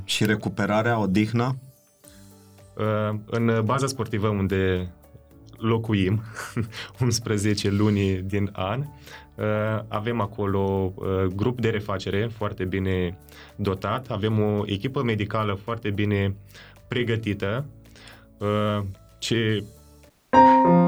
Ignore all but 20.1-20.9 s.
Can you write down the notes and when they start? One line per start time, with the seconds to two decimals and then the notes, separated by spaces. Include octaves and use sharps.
20.33 C4 A#5
20.65 F3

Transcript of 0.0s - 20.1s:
Și recuperarea, odihna? Uh, În baza sportivă unde locuim, 11 luni din an, uh, avem acolo uh, grup de refacere foarte bine dotat, avem o echipă medicală foarte bine pregătită, uh, ce, uh,